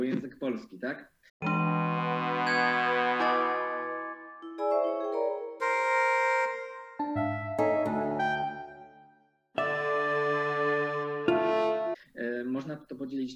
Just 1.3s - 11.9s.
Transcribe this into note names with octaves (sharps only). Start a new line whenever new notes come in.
B2 E3 G#3 D4 C6 D#7
B3
G6 G#6 C#7
E4 B4 D#5 G#5 D6 A6
E4
G#4 D5 G#5 B5 E6
C5 E5 C#6
E4 C#5
G#4 G5
A#4 C#5 D5 A#5 B5
A#4 C5
D4 A5
G#2 E5 F5
D#4 A4 C#5 E5 G#5
D2 D4
G5
D3 D5 E5
A3 F4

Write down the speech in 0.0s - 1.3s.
język polski, tak?